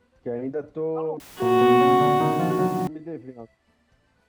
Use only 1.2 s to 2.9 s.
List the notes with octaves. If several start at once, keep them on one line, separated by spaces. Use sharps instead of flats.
A#2 A#3 F#4
B2 B3
C#3 C#4
D3 D4
D#3 D#4
F3 F4
F#3 F#4